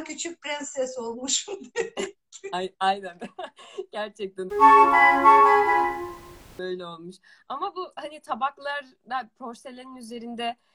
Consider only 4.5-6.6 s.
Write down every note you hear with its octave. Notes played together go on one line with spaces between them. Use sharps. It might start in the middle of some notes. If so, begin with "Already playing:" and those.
Already playing: G#4
C#4 A5 C#6
F4
G#5 B5
C#4
G#4 A5 C#6
C#4 G#5 B5
F4 G#5 B5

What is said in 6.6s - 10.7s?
öyle olmuş. Ama bu hani tabaklar, porselenin üzerinde